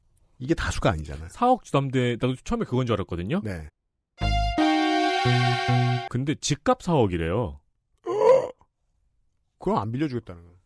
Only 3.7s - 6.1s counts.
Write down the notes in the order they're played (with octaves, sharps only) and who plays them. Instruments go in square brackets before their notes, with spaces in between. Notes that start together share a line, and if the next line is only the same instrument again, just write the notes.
[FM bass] G#1 [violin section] F5
[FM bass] D#4 [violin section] F#4 F5 G5
[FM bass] B2
B2